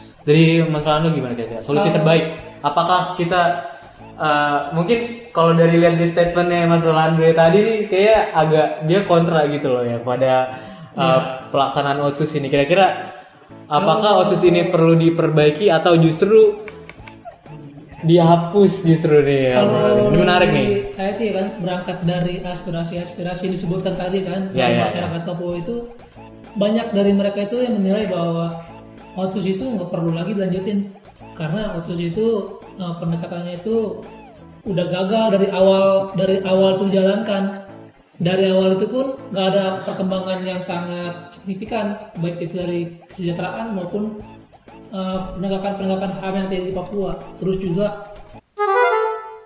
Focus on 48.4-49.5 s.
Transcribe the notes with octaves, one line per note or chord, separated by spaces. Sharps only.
G#4
G4
B4
F5
A4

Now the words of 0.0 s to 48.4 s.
Dari Mas Rando gimana kira-kira? Solusi terbaik? Apakah kita uh, mungkin kalau dari lihat di statementnya Mas Rolando tadi nih kayak agak dia kontra gitu loh ya pada uh, pelaksanaan otsus ini. Kira-kira apakah otsus ini perlu diperbaiki atau justru dihapus justru nih ya? Rolando? Ini menarik nih. Saya sih kan berangkat dari aspirasi-aspirasi yang disebutkan tadi kan Ya, ya, masyarakat Papua itu banyak dari mereka itu yang menilai bahwa otsus itu nggak perlu lagi dilanjutin karena otsus itu eh, pendekatannya itu udah gagal dari awal dari awal itu dijalankan dari awal itu pun nggak ada perkembangan yang sangat signifikan baik itu dari kesejahteraan maupun eh, penegakan-penegakan HAM yang terjadi di Papua. Terus juga